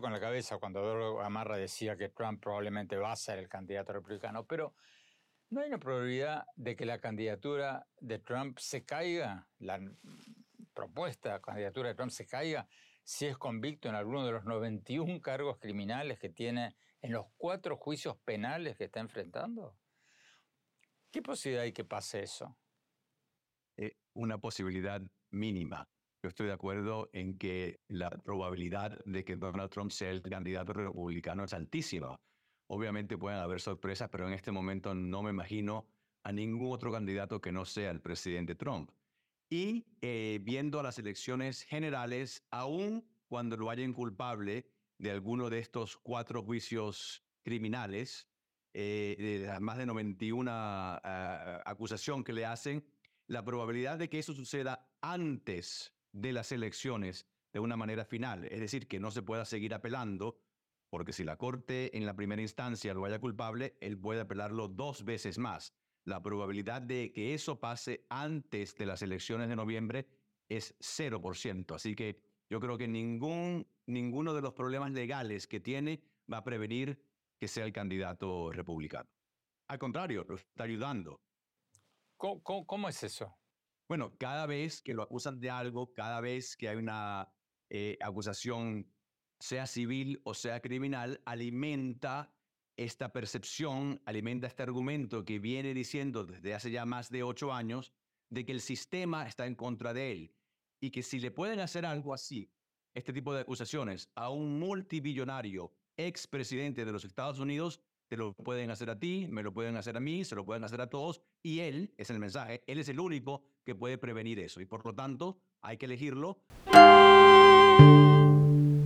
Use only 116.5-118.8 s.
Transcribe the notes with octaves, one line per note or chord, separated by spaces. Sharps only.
G#2 G4 F5 C6
D3